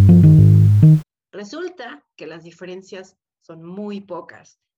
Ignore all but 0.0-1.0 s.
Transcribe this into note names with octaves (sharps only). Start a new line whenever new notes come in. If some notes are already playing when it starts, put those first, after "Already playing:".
Already playing: G2
F3
D#3
G#2
D#3